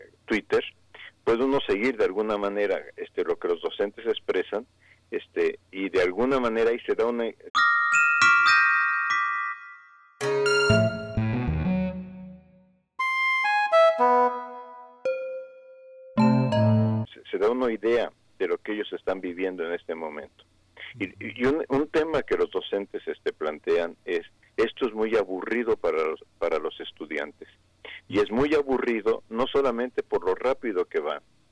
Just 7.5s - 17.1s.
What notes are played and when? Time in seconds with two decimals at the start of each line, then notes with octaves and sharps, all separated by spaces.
7.55 D6 D#6 F6 A#6
7.92 F6 D#7 E7
8.22 C#6 D6 F6 B6 D7 E7
8.46 D#6 G6 A#6 D#7
9.10 D6 B6
10.21 C#3 D#4
10.46 F6
10.69 A2 F3 E5
11.17 A2
11.33 B2
11.47 D#2
11.65 F#3
13.00 C6
13.44 G#5
13.72 E5
13.99 B3
15.05 C5
16.18 C3 A3 A5 E7
16.52 A2 D#5 A#5